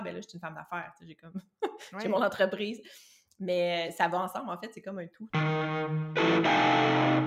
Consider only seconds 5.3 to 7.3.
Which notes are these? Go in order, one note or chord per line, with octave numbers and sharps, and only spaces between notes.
D#3
F3 E4 A4 B4
C3 D#4 A4 F5 G5 G#5